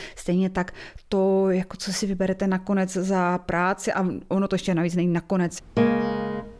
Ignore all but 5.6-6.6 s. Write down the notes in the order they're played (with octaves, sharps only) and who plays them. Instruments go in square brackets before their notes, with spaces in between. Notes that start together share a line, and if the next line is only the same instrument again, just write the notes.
[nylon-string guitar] C#3 G#3 A#3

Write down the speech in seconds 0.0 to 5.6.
Stejně tak to, jako co si vyberete nakonec za práci a ono to ještě navíc není nakonec,